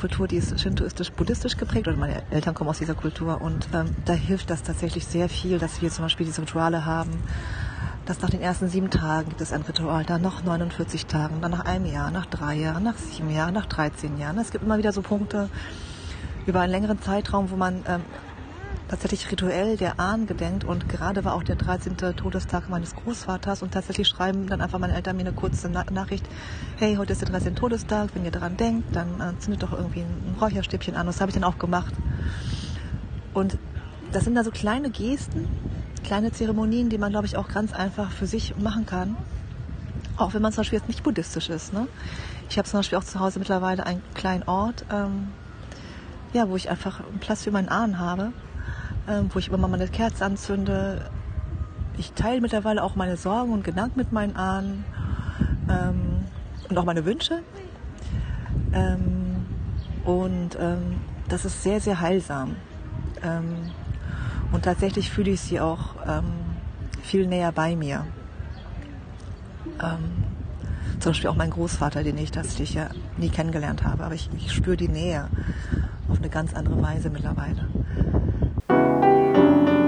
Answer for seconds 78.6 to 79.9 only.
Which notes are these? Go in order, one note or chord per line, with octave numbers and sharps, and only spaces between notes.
E2 C#3 E3 G#3 F#4
G4
F#1 F2 C#3 F#3 D4
D4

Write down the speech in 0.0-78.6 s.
Kultur, die ist shintoistisch-buddhistisch geprägt, oder meine Eltern kommen aus dieser Kultur. Und ähm, da hilft das tatsächlich sehr viel, dass wir zum Beispiel diese Rituale haben, dass nach den ersten sieben Tagen gibt es ein Ritual, dann nach 49 Tagen, dann nach einem Jahr, nach drei Jahren, nach sieben Jahren, nach 13 Jahren. Es gibt immer wieder so Punkte über einen längeren Zeitraum, wo man ähm, tatsächlich rituell der Ahnen gedenkt und gerade war auch der 13. Todestag meines Großvaters und tatsächlich schreiben dann einfach meine Eltern mir eine kurze Na Nachricht, hey, heute ist der 13. Todestag, wenn ihr daran denkt, dann äh, zündet doch irgendwie ein Räucherstäbchen an. Das habe ich dann auch gemacht. Und das sind da so kleine Gesten, kleine Zeremonien, die man, glaube ich, auch ganz einfach für sich machen kann. Auch wenn man zum Beispiel jetzt nicht buddhistisch ist. Ne? Ich habe zum Beispiel auch zu Hause mittlerweile einen kleinen Ort, ähm, ja, wo ich einfach einen Platz für meinen Ahnen habe ähm, wo ich immer mal meine Kerze anzünde. Ich teile mittlerweile auch meine Sorgen und Gedanken mit meinen Ahnen ähm, und auch meine Wünsche. Ähm, und ähm, das ist sehr, sehr heilsam. Ähm, und tatsächlich fühle ich sie auch ähm, viel näher bei mir. zum Beispiel auch mein Großvater, den ich tatsächlich ja nie kennengelernt habe, aber ich, ich spüre die Nähe auf eine ganz andere Weise mittlerweile.